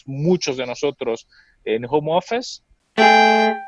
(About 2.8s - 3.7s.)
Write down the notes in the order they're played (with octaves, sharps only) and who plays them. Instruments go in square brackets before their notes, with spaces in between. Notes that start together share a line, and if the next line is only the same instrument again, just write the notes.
[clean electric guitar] A3 G#4 [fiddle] G5